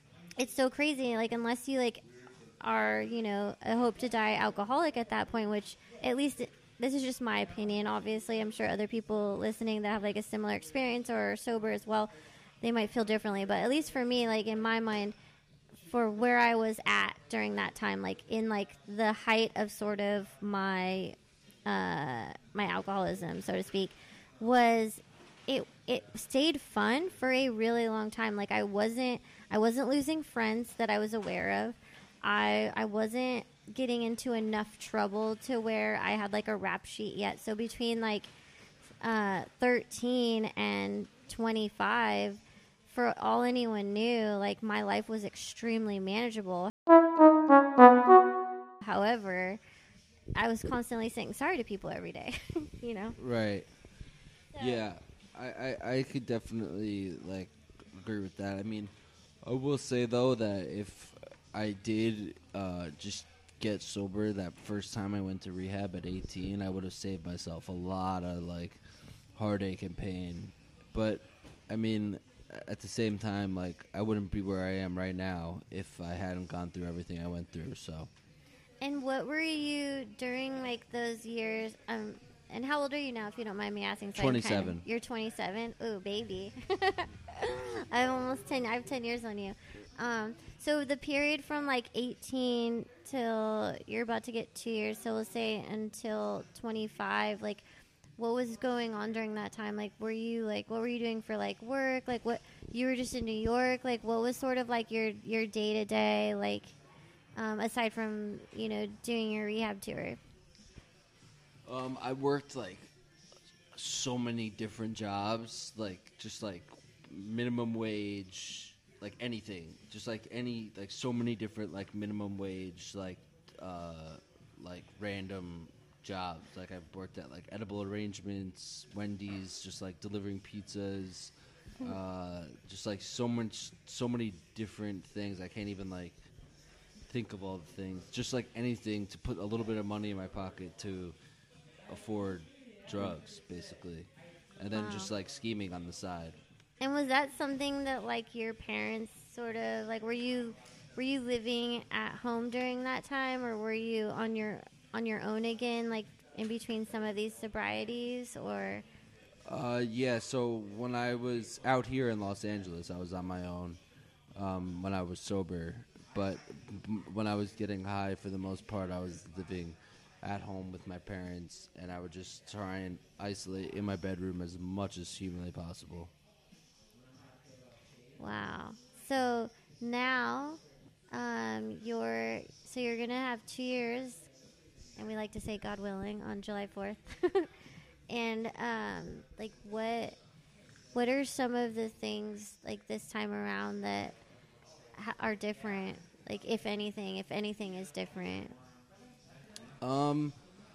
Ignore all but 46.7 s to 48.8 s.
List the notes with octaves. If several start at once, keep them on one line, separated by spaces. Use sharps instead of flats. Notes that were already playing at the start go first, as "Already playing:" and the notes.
E4
D#4
C#4
B3
F#4